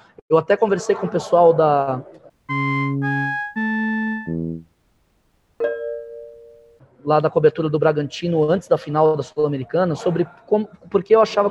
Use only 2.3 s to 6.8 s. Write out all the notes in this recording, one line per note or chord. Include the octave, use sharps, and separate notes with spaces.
C#3 C6
G#5
A3 A5
E2
A#4 D5